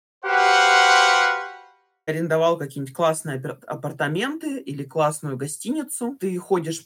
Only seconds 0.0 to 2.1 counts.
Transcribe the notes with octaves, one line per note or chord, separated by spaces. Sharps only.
F#4 G4 B4 C5 F5 F#5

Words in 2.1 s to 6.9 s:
арендовал какие-нибудь классные апартаменты или классную гостиницу. Ты ходишь